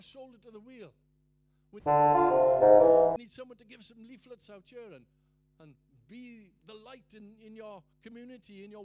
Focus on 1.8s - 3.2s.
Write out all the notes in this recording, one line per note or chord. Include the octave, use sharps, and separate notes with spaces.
D3
F4
C3
G#2
E3